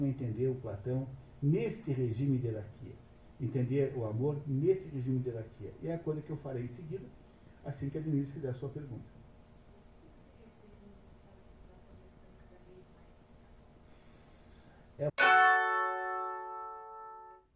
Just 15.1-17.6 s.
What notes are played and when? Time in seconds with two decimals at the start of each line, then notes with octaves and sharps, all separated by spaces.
15.18 F#4 A4 B4 C#5